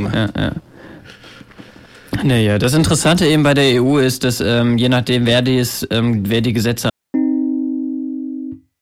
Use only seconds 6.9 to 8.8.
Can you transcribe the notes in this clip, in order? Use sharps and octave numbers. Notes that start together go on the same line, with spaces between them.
C4 D#4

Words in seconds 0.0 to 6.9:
machen. Ja, ja. Naja, das Interessante eben bei der EU ist, dass ähm, je nachdem, wer, dies, ähm, wer die Gesetze